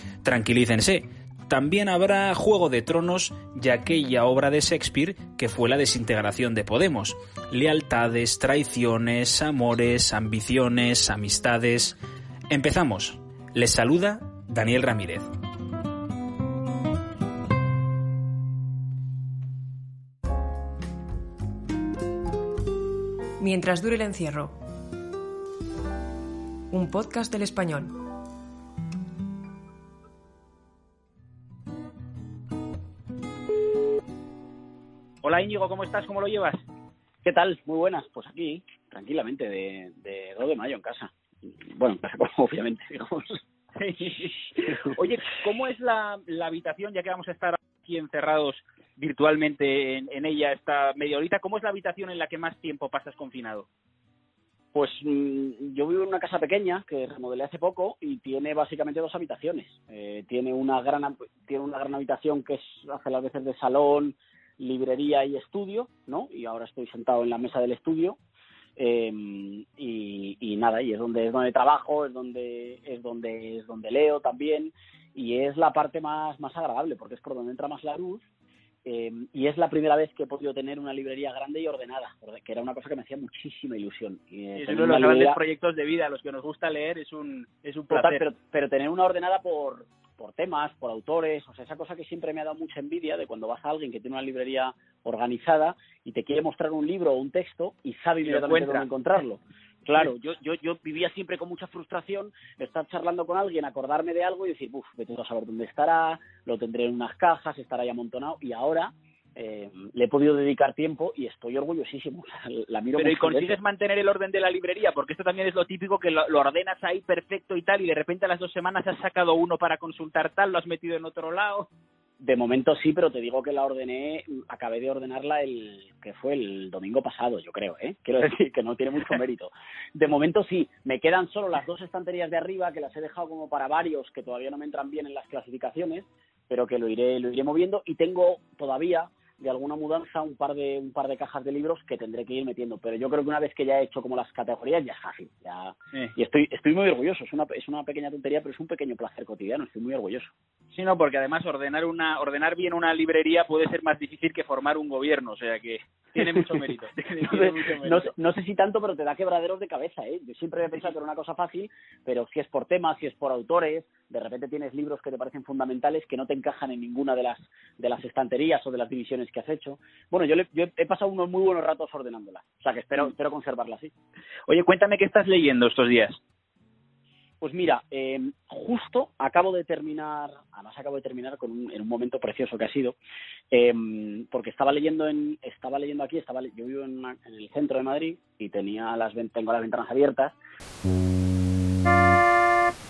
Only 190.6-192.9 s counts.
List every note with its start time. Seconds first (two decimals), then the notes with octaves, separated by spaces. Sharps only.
190.84 F#2
191.85 F4 D5 F5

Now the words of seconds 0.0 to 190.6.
Tranquilícense, también habrá Juego de Tronos y aquella obra de Shakespeare que fue la desintegración de Podemos. Lealtades, traiciones, amores, ambiciones, amistades. Empezamos. Les saluda Daniel Ramírez. Mientras dure el encierro. Un podcast del español. Hola Íñigo, ¿cómo estás? ¿Cómo lo llevas? ¿Qué tal? Muy buenas. Pues aquí, tranquilamente, de, de 2 de mayo en casa. Bueno, obviamente, digamos. Oye, ¿cómo es la, la, habitación, ya que vamos a estar aquí encerrados virtualmente en, en, ella esta media horita? ¿Cómo es la habitación en la que más tiempo pasas confinado? Pues mm, yo vivo en una casa pequeña que remodelé hace poco y tiene básicamente dos habitaciones. Eh, tiene una gran tiene una gran habitación que es hace las veces de salón, librería y estudio, ¿no? Y ahora estoy sentado en la mesa del estudio eh, y, y, nada, y es donde es donde trabajo, es donde es donde es donde leo también y es la parte más más agradable porque es por donde entra más la luz eh, y es la primera vez que he podido tener una librería grande y ordenada, que era una cosa que me hacía muchísima ilusión. Y, eh, es uno de los grandes proyectos de vida, los que nos gusta leer, es un, es un placer. Pero tener una ordenada por, por temas, por autores, o sea, esa cosa que siempre me ha dado mucha envidia de cuando vas a alguien que tiene una librería organizada y te quiere mostrar un libro o un texto y sabe inmediatamente dónde encontrarlo. Claro, yo, yo, yo vivía siempre con mucha frustración estar charlando con alguien, acordarme de algo y decir, uff, vete a saber dónde estará, lo tendré en unas cajas, estará ahí amontonado. Y ahora eh, le he podido dedicar tiempo y estoy orgullosísimo. La miro Pero ¿y consigues mantener el orden de la librería? Porque esto también es lo típico que lo, lo, ordenas ahí perfecto y tal y de repente a las dos semanas has sacado uno para consultar tal, lo has metido en otro lado. De momento sí, pero te digo que la ordené, acabé de ordenarla el que fue el domingo pasado, yo creo, ¿eh? Quiero decir que no tiene mucho mérito. De momento sí, me quedan solo las dos estanterías de arriba que las he dejado como para varios que todavía no me entran bien en las clasificaciones, pero que lo iré lo iré moviendo y tengo todavía de alguna mudanza un par de un par de cajas de libros que tendré que ir metiendo. Pero yo creo que una vez que ya he hecho como las categorías ya es fácil ya. Y estoy estoy muy orgulloso es una es una pequeña tontería pero es un pequeño placer cotidiano estoy muy orgulloso. Sí no porque además ordenar una ordenar bien una librería puede ser más difícil que formar un gobierno o sea que tiene mucho mérito, tiene, tiene mucho mérito. No, no, sé si tanto pero te da quebraderos de cabeza eh yo siempre he pensado que era una cosa fácil pero si es por temas si es por autores de repente tienes libros que te parecen fundamentales que no te encajan en ninguna de las de las estanterías o de las divisiones que has hecho bueno, yo, le, yo he pasado unos muy buenos ratos ordenándola, o sea que espero, espero conservarla así. Oye, cuéntame qué estás leyendo estos días. Pues mira, eh, justo acabo de terminar, además acabo de terminar con un, en un momento precioso que ha sido, eh, porque estaba leyendo en, estaba leyendo aquí, estaba, yo vivo en, una, en, el centro de Madrid y tenía las, tengo las ventanas abiertas